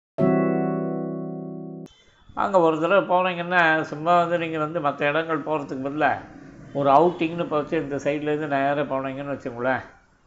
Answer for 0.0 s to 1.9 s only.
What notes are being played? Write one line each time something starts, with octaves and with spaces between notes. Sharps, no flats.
E3 G3 C4 F#4 C#5 E5